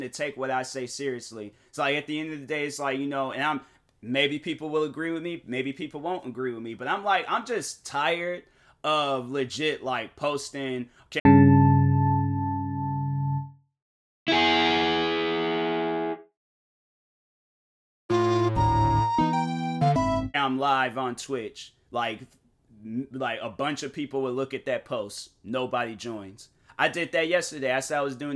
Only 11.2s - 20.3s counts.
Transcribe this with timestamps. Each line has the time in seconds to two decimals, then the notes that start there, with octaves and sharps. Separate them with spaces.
11.25 G2 C#3 A5
14.28 E4 G#4
18.10 A2 F4
18.56 G#1 D2 D3 A#5
19.18 E3 B3 D#4
19.33 G5
19.81 D3 F5
19.96 F#1 G#2 C4 E5 B5